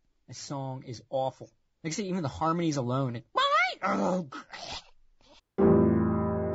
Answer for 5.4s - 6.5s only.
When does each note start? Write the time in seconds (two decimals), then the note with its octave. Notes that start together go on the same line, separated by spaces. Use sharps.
5.58 F2 A2 E3 G3